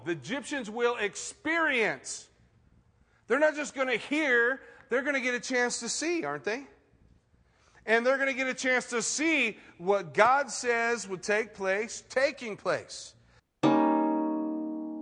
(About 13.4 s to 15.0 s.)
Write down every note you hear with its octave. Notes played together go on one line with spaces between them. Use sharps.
G3 A#3 C#4 D#4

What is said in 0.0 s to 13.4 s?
The Egyptians will experience. They're not just going to hear, they're going to get a chance to see, aren't they? and they're going to get a chance to see what God says would take place, taking place.